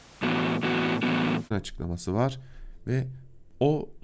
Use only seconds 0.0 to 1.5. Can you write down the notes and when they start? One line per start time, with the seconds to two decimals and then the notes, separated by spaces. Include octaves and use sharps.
0.22 A2 E3 B3 F#4
0.63 A2 E3 B3 F#4
1.03 A2 E3 B3 F#4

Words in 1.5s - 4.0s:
açıklaması var ve o